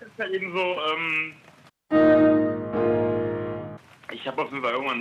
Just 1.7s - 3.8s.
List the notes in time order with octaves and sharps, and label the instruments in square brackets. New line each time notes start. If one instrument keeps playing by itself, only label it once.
[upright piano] A#1 G#2 D#3 A#3 F4 [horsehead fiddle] D#4
[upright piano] A#1 G#2 D#3 A#3 F4